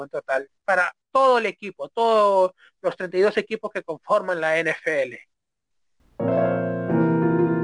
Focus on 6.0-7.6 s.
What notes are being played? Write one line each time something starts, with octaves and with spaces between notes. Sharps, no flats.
A#2 F3 C4 A#4 C#5
C5 E5
C#5 F5
C5 E5
C3 E3 A#3
F4
F4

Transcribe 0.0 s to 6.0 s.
en total, para todo el equipo, todos los 32 equipos que conforman la NFL.